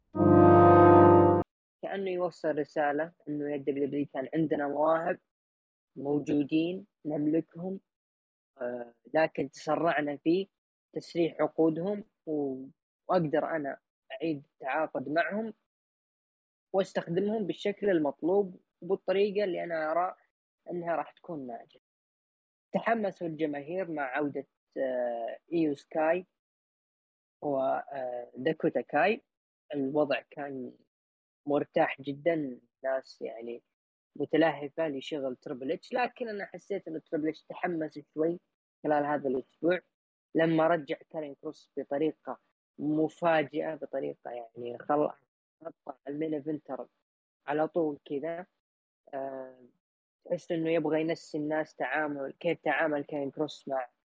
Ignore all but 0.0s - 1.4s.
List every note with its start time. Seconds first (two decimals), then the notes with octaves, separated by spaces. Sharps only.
0.16 G2 D3 F3 D#4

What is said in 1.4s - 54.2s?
كأنه يوصل رسالة إنه يا W كان عندنا مواهب موجودين نملكهم آه لكن تسرعنا في تسريح عقودهم وأقدر أنا أعيد التعاقد معهم وأستخدمهم بالشكل المطلوب وبالطريقة اللي أنا أرى إنها راح تكون ناجحة. تحمسوا الجماهير مع عودة آه، إيو سكاي وداكوتا كاي الوضع كان مرتاح جدا الناس يعني متلهفة لشغل تربل اتش لكن أنا حسيت انه تربل اتش تحمس شوي خلال هذا الأسبوع. لما رجع كاريون كروس بطريقة مفاجئة بطريقة يعني خل قطع ال main eventer على طول كذا أه تحس إنه يبغى ينسي الناس تعامل كيف تعامل كاريون كروس مع